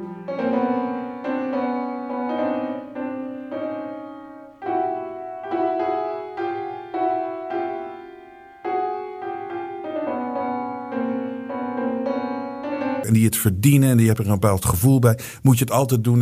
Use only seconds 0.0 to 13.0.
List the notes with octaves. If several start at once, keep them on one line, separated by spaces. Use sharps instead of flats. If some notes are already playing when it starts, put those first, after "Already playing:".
Already playing: F3 G3
C#4
A#3 C4
B3 C#4
C4 D4
B3 C#4
B3 C#4
D#4
C4 D4
C4 D4
C#4 D#4
G4
E4 F#4
G4
E4 F#4
F#4 G#4
F4 G4
E4 F#4
F4 G4
F#4 G#4
F4 G4
F4 G4
D#4
D4
B3 C#4
B3 C#4
A#3 C4
B3 C#4
A#3 C4
B3 C#4
D4
C#4
C4 D4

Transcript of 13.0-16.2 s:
En die het verdienen. En die hebben er een bepaald gevoel bij. Moet je het altijd doen.